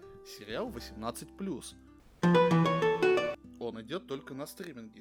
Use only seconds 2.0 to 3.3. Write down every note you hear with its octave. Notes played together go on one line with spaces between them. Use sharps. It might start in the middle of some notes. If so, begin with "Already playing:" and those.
F3
B4
E3
C#5
A4
F#4
D5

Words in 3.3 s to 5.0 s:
он идет только на стриминге.